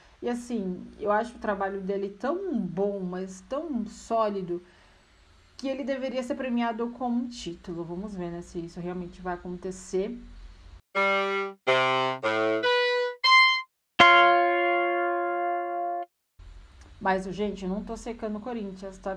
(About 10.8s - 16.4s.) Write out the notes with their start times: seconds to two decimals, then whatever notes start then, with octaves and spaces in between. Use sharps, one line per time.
10.96 G3
11.67 C3
12.23 A2
12.64 B4
13.24 C6
14.00 F4 C#5 F5 C6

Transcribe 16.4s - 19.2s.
Mas, gente, não tô secando o Corinthians, tá?